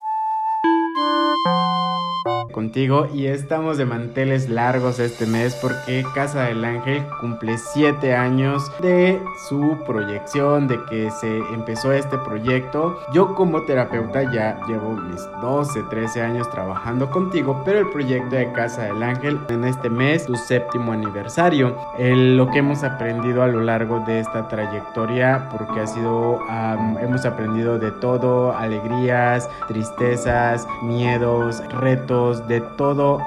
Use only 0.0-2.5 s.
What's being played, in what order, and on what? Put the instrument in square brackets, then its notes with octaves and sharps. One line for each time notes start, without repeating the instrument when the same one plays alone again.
[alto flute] A5
[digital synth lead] E4
[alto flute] D4 [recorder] C6
[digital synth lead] F3 [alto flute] F#5
[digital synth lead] A#2 [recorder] F#5 [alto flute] C6